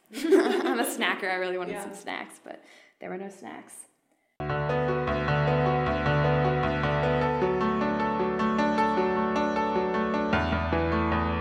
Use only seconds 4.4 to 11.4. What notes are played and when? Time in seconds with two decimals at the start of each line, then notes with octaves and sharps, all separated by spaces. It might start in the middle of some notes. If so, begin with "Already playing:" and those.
Already playing: D2 F#4
4.49 D3
4.69 B3
4.88 F#4
5.07 D2
5.28 D3
5.47 B3
5.66 F#4
5.86 D2
6.06 D3
6.24 B3
6.44 F#4
6.63 D2
6.83 D3
7.03 B3
7.21 A4
7.42 F#3
7.61 A3
7.81 D4
8.00 A4
8.19 F#3
8.39 A3
8.58 D4
8.78 A4
8.97 F#3
9.16 A3
9.36 D4
9.56 A4
9.75 F#3
9.94 A3
10.14 D4
10.33 E2
10.52 E2
10.72 E3
10.92 A3
11.12 E2